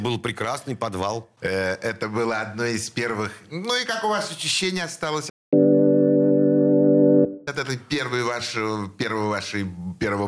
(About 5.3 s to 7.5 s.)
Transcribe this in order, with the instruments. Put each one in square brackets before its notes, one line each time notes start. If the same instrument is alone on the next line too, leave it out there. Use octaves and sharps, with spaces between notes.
[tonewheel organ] D3 G3 B3 D4